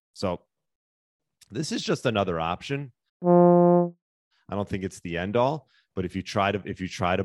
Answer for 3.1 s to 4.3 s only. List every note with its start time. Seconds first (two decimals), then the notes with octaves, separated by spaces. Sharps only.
3.25 F3